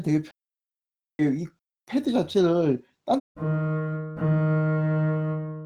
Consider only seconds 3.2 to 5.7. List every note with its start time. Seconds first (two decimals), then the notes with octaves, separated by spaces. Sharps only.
3.38 D#3
4.18 D#3